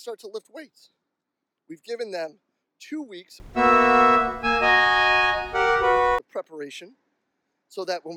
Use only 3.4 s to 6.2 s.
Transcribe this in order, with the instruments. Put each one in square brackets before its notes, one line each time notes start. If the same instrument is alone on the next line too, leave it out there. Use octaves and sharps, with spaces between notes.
[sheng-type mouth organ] A#3 B3 F#4 E5 E6
A#3 G#5 E6
F#4 D#5 G#5 A#5
G4 A#4 F#5
F#4 B4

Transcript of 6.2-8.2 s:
of preparation so that when